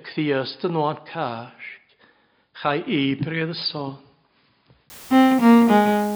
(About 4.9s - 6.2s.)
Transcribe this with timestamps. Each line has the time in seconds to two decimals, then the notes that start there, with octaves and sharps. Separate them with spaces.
5.11 C4
5.41 A#3
5.70 G#3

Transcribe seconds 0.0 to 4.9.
cthiast yn nôan casg, chai i bryd y son.